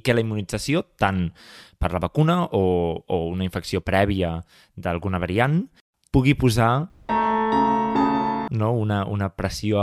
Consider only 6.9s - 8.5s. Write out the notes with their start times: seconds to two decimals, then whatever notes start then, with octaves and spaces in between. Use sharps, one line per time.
7.09 A3 A#5
7.52 C#3 A#5
7.95 C#3 A5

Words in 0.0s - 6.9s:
que la immunització, tant per la vacuna o, o una infecció prèvia d'alguna variant, pugui posar